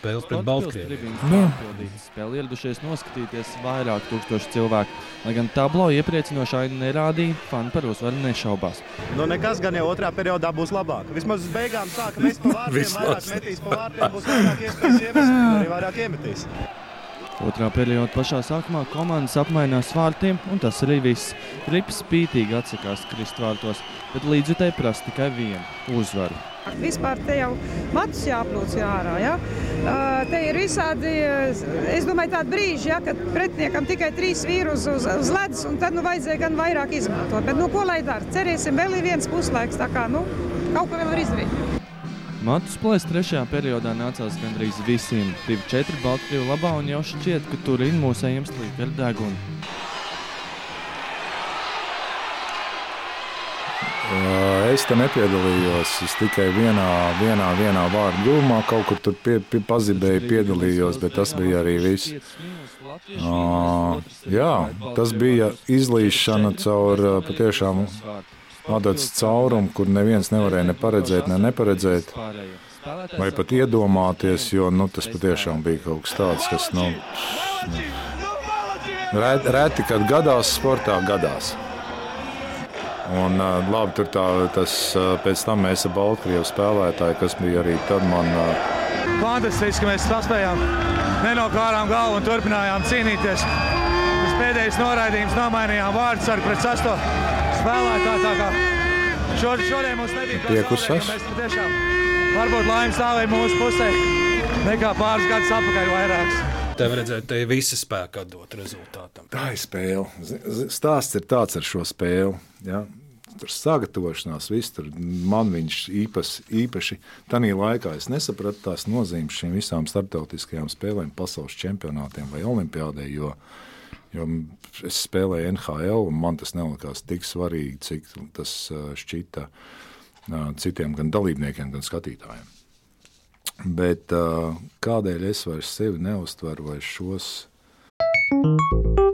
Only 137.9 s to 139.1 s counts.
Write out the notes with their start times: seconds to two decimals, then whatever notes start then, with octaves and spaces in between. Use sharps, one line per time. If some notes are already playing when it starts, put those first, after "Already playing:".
138.00 E5
138.14 C#7
138.32 C#4
138.44 D#3
138.59 C#6
138.72 A1
138.84 A1
138.98 G4